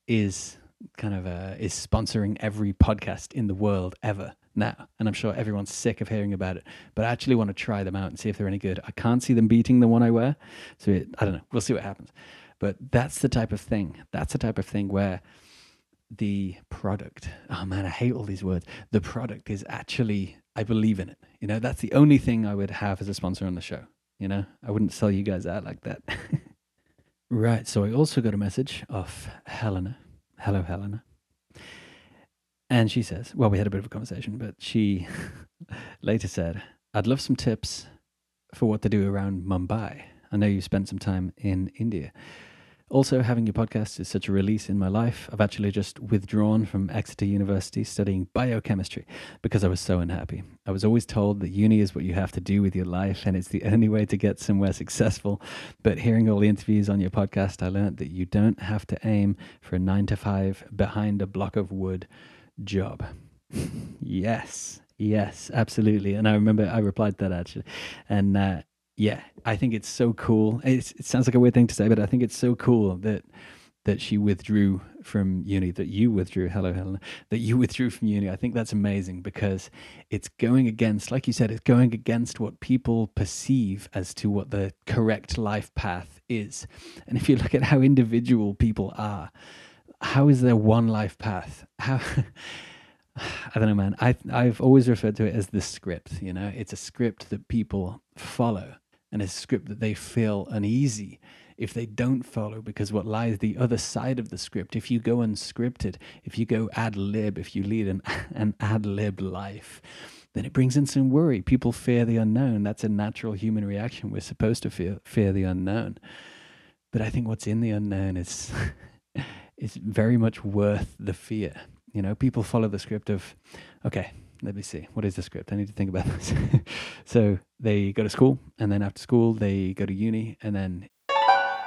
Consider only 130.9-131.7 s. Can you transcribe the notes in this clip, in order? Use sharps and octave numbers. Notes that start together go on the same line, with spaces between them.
C#5
A5
B5
G5
F#6